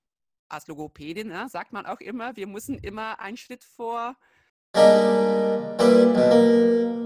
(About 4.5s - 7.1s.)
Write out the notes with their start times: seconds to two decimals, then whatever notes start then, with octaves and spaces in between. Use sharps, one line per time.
4.75 G3 G#3 A#3 D4 D#4 G4
5.79 A#2 G3 E4 G4 B4
6.15 B1 B2
6.31 A#3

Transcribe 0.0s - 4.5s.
als Logopädin, ne, sagt man auch immer, wir müssen immer einen Schritt vor